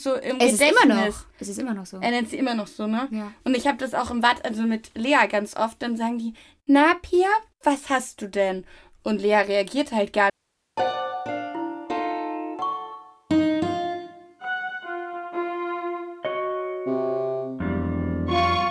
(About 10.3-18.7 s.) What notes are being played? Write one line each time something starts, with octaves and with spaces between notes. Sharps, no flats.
C5 D5 D#5 F#5 A5
D4 F5
E4
D#4 F4 A4
A4 F#5 C#6
D#4
F4
F#5
F4
F4
F#4 C#5 D#5
C3
E1 F2 G3
F4 C#6